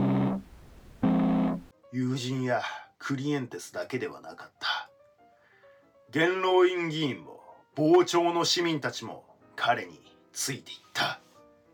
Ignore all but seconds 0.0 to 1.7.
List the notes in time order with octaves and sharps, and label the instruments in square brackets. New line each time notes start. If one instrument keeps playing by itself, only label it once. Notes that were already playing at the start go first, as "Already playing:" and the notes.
Already playing: [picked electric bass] C3 G3 C#4
F3 G#3 C4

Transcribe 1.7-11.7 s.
友人やクリエンテスだけではなかった。元老院議員も、傍聴の市民たちも彼についていった。